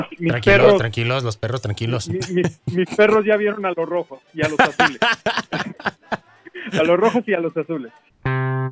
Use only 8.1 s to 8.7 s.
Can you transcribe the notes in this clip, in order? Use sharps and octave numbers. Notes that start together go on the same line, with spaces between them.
C3